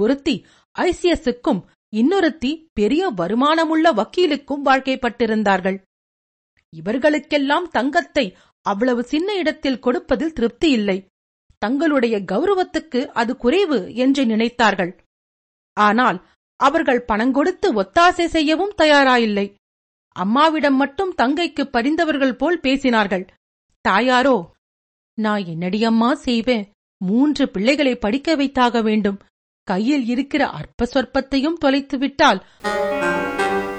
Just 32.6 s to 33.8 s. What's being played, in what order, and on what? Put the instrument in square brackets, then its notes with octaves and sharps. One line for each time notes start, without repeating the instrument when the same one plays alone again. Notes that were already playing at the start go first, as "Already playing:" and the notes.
[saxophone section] G3 [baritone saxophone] G#3
[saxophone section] C#4
[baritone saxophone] F3
[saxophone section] G2
[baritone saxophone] G3 [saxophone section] G4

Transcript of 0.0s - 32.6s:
ஒருத்தி ஐசியஸுக்கும் இன்னொருத்தி பெரிய வருமானமுள்ள வக்கீலுக்கும் வாழ்க்கைப்பட்டிருந்தார்கள். இவர்களுக்கெல்லாம் தங்கத்தை அவ்வளவு சின்ன இடத்தில் கொடுப்பதில் திருப்தி இல்லை. தங்களுடைய கௌரவத்துக்கு அது குறைவு என்று நினைத்தார்கள். ஆனால் அவர்கள் பணங்கொடுத்து ஒத்தாசை செய்யவும் தயாராயில்லை. அம்மாவிடம் மட்டும் தங்கைக்கு பரிந்தவர்கள் போல் பேசினார்கள். தாயாரோ நான் என்னடியம்மா செய்வேன்? மூன்று பிள்ளைகளை படிக்க வைத்தாக வேண்டும். கையில் இருக்கிற அற்ப சொற்பத்தையும் தொலைத்து விட்டால்